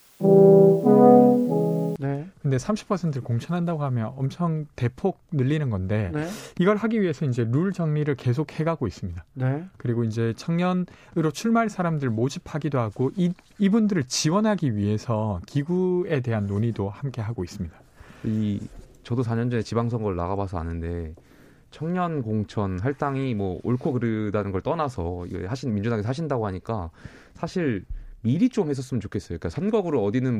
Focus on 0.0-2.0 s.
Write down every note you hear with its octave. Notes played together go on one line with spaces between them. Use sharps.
C#3 E3 G3
C#3 G#3 B3
C#3 E3 G#3 C#4 G#4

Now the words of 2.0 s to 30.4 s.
네. 근데 30%를 공천한다고 하면 엄청 대폭 늘리는 건데 네. 이걸 하기 위해서 이제 룰 정리를 계속 해가고 있습니다. 네. 그리고 이제 청년으로 출마할 사람들 모집하기도 하고 이, 이분들을 지원하기 위해서 기구에 대한 논의도 함께 하고 있습니다. 이 저도 4년 전에 지방선거를 나가봐서 아는데 청년 공천 할당이 뭐 옳고 그르다는 걸 떠나서 하신 민주당에서 하신다고 하니까 사실 미리 좀 했었으면 좋겠어요. 그러니까 선거구를 어디는